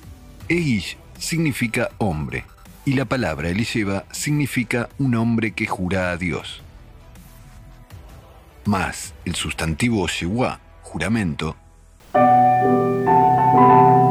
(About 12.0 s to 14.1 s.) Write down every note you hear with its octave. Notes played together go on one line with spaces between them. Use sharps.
B2 D5 F#5
G3 B3
C2 F#5 A5
F#5 A5
C3 G3 B3 B5
F#5 A5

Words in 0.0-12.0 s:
Eish significa hombre, y la palabra Elisheva significa un hombre que jura a Dios. Más el sustantivo Shewa, juramento,